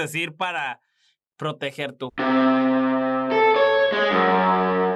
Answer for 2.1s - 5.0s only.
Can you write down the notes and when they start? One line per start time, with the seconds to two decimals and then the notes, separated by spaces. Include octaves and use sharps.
2.19 C3
3.32 A4
3.56 C#5
3.92 G#3
4.11 F#2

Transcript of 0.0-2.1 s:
decir para proteger tu